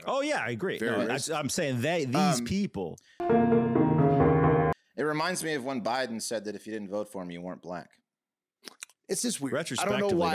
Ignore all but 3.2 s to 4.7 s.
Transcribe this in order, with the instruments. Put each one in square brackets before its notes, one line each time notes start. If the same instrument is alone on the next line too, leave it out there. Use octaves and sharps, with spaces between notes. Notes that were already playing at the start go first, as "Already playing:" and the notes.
Already playing: [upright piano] F4
A#3
A#3
D#3
C#3
D#2
D#2